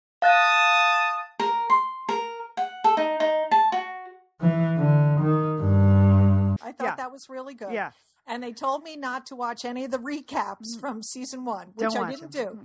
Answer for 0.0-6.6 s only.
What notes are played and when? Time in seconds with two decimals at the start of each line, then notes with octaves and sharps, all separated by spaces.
0.22 F5 A5 D#6 F#6 A6
1.40 A#4
1.70 C6
2.09 A#4
2.57 F#5
2.84 A4
2.97 D#4
3.20 D#4
3.51 A5
3.72 F#4
4.41 E3
4.77 D3
5.20 D#3
5.60 G2